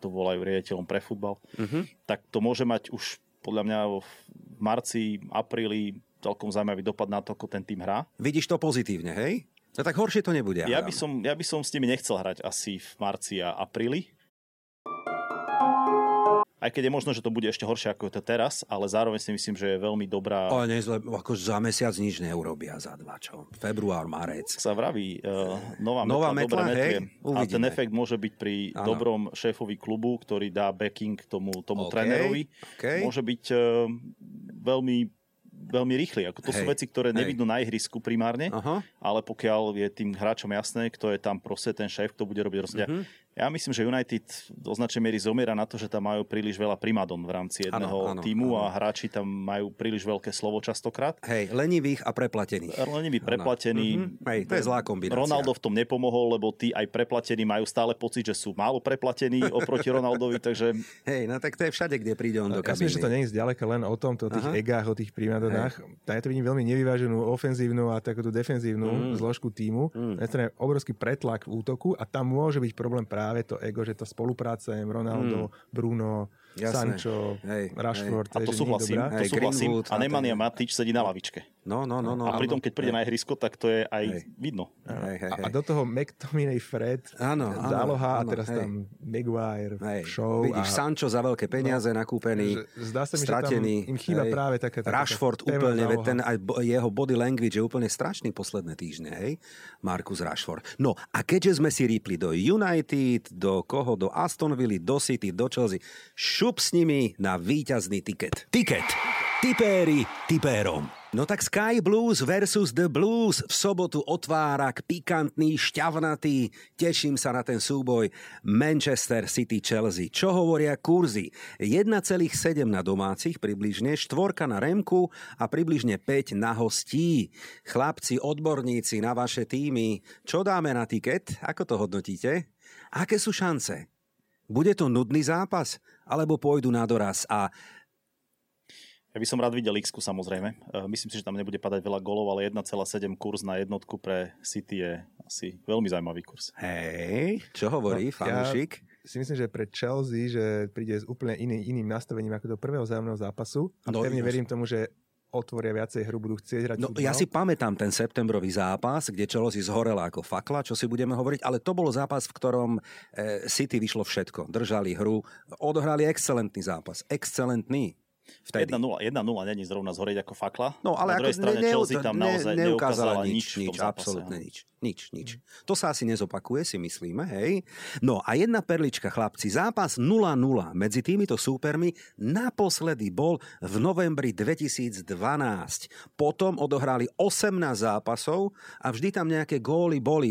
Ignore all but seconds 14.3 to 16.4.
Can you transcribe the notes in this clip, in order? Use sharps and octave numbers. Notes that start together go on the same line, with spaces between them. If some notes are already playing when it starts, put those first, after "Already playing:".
D6
F5
E6
G#5
C4
G#4
C6
G#3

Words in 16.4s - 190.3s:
Aj keď je možno, že to bude ešte horšie ako to teraz, ale zároveň si myslím, že je veľmi dobrá... Ale nezle, ako za mesiac nič neurobia, za dva, čo? Február, marec. Sa vraví, uh, nová, nová metla, metla hej, A ten efekt môže byť pri ano. dobrom šéfovi klubu, ktorý dá backing tomu, tomu okay, trénerovi. Okay. Môže byť uh, veľmi veľmi rýchly. Ako to hej, sú veci, ktoré hej. na ihrisku primárne, Aha. ale pokiaľ je tým hráčom jasné, kto je tam proste ten šéf, kto bude robiť rozhodnutia. Uh-huh. Ja myslím, že United do značnej miery zomiera na to, že tam majú príliš veľa primadon v rámci jedného ano, ano, týmu ano. a hráči tam majú príliš veľké slovo častokrát. Hej, lenivých a preplatených. Lenivých, preplatení. Uh-huh. Hej, to je zlá kombinácia. Ronaldo v tom nepomohol, lebo tí aj preplatení majú stále pocit, že sú málo preplatení oproti Ronaldovi, takže... Hej, no tak to je všade, kde príde on do kabiny. Ja myslím, že to nie je zďaleka len o tom, o tých Aha. egách, o tých primadonách. Ja to vidím veľmi nevyváženú ofenzívnu a takúto defenzívnu mm. zložku týmu. Mm. Je obrovský pretlak v útoku a tam môže byť problém práve to ego, že to spolupráca, Ronaldo, mm. Bruno, Jasné. Sancho, hej, Rashford. Hej. A to súhlasím, to hej, súhlasím. A Nemanja Matič sedí na lavičke. No, no, no. no a pritom, keď príde hej. na ihrisko, tak to je aj hej. vidno. Hej, hej, hej. A, a do toho McTominay Fred, áno, záloha áno, a teraz hej. tam Maguire, hej. Show. Vidíš, a... Sancho za veľké peniaze no, nakúpený, zdá sa mi, stratený. Že tam im chýba hej. práve taká, taká Rashford taká úplne, veď ten aj jeho body language je úplne strašný posledné týždne, hej? Markus Rashford. No a keďže sme si rýpli do United, do koho, do Aston Villa, do City, do Chelsea, šup s nimi na víťazný tiket. Tiket. Tipéri tipérom. No tak Sky Blues versus The Blues v sobotu otvára k pikantný, šťavnatý. Teším sa na ten súboj Manchester City Chelsea. Čo hovoria kurzy? 1,7 na domácich, približne štvorka na Remku a približne 5 na hostí. Chlapci, odborníci na vaše týmy, čo dáme na tiket? Ako to hodnotíte? Aké sú šance? Bude to nudný zápas? Alebo pôjdu na doraz? A ja by som rád videl x samozrejme. E, myslím si, že tam nebude padať veľa golov, ale 1,7 kurz na jednotku pre City je asi veľmi zaujímavý kurz. Hej, čo hovorí no, fanúšik? Ja si myslím, že pre Chelsea, že príde s úplne iný, iným nastavením ako do prvého zájomného zápasu. A no, pevne verím tomu, že otvoria viacej hru, budú chcieť hrať No, ja si pamätám ten septembrový zápas, kde Chelsea zhorela ako fakla, čo si budeme hovoriť, ale to bol zápas, v ktorom e, City vyšlo všetko. Držali hru, odohrali excelentný zápas. Excelentný. Vtedy. 1-0, 1-0 není zrovna zhoreť ako fakla. No ale Na ako strane ne, Chelsea tam naozaj ne, neukázala nič, nič, nič absolútne nič. Nič, nič. To sa asi nezopakuje, si myslíme, hej. No a jedna perlička, chlapci. Zápas 0-0 medzi týmito súpermi naposledy bol v novembri 2012. Potom odohrali 18 zápasov a vždy tam nejaké góly boli.